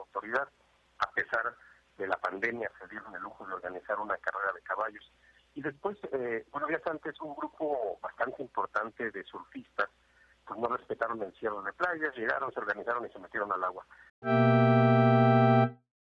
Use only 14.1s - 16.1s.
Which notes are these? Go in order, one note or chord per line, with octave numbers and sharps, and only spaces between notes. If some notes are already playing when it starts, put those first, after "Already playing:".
B2 A#3 G4 E5 G5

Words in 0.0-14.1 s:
autoridad. A pesar de la pandemia, se dieron el lujo de organizar una carrera de caballos. Y después, eh, bueno, días antes, un grupo bastante importante de surfistas, pues no respetaron el cierre de playas, llegaron, se organizaron y se metieron al agua.